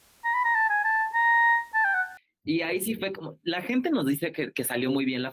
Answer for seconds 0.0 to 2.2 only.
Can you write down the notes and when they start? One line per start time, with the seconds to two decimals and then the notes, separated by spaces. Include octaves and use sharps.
0.25 A#5
0.34 B5
0.45 A#5
0.55 A5
0.70 G#5
0.84 A5
1.14 A#5
1.74 A5
1.85 G5
1.94 F#5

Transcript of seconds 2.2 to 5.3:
Y ahí sí fue como, la gente nos dice que, que salió muy bien la